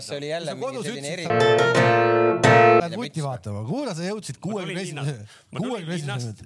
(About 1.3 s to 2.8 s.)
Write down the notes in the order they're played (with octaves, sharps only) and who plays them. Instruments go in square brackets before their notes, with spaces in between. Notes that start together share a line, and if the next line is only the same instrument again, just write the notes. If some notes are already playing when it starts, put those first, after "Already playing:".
Already playing: [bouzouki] A#2 F3 A3
A4
A#4
A#2 F3 A3
A#2 F3 A3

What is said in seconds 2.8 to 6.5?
sa lähed vutti vaatama, kuule, sa jõudsid kuuekümne esimesel, kuuekümne esimesel.